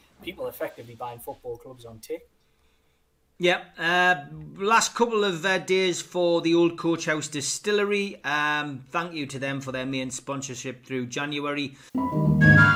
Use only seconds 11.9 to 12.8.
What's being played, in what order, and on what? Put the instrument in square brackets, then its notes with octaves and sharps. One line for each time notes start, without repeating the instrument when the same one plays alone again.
[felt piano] C4 B5
D#3 G3
D#2 D#3
[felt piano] D#2 G#2 D3 [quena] G#6
[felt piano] B5 C#6 F#6 [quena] F6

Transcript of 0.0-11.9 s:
people effectively buying football clubs on tick. Yeah, uh, last couple of uh, days for the Old Coach House Distillery. Um, thank you to them for their main sponsorship through January.